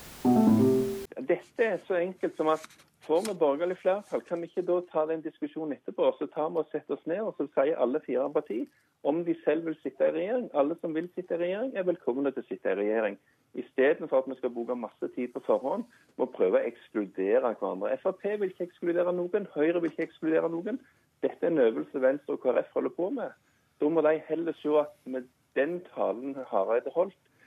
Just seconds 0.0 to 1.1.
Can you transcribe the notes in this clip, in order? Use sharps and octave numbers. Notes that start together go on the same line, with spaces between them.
B2
A3
A2
C3